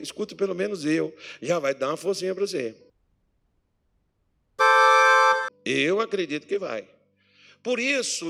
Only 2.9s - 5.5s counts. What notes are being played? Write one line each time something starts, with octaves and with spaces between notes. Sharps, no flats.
A4 C5 D6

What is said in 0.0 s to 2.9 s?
escuta pelo menos eu. Já vai dar uma forcinha para você.